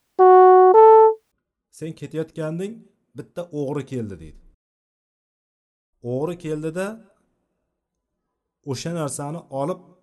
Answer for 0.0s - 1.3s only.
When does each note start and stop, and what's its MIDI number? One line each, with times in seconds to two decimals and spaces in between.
0.20 0.73 66
0.74 1.08 69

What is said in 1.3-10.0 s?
Sen ketayotganding bitta o'g'ri keldi deydi. O'g'ri keldida o'sha narsani olib